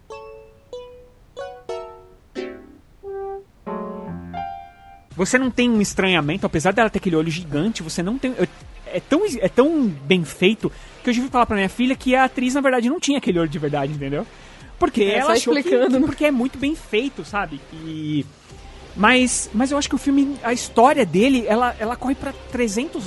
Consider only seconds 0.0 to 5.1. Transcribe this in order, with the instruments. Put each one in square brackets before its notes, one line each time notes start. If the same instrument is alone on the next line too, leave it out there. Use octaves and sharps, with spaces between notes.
[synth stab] A4 C#5 E7
B4
B4 C#5 F#5
F#4 A#4 E5 A5 E6
A3 C4 D4 E4 F#4 G4
[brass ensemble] G4
[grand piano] F#3 G#3 A3
F2
F5 G5